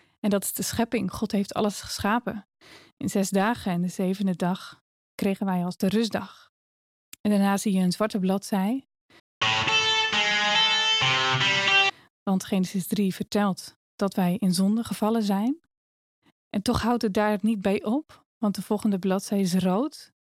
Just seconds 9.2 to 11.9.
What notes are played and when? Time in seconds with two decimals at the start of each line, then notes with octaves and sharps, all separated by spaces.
9.43 A2
9.69 A4
10.13 G#3
10.55 A4
11.02 C3
11.41 G3
11.68 G4